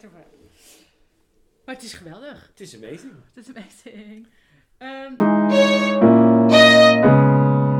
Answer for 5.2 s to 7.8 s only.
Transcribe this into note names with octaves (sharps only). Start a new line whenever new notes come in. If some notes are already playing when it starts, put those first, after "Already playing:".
Already playing: E3 G#3 D#4
C#5
A#2 A#3 C#4 E4
D#5
C#3 G#3 B3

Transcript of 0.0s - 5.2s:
ervoor hebben. Maar het is geweldig. Het is amazing. Dat is amazing. Ehm,